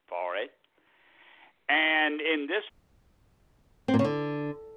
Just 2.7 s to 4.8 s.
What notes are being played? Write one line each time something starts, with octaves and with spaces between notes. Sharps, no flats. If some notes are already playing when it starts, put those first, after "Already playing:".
C4
A#2
C#3
D3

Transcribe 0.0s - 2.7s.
for it. And in this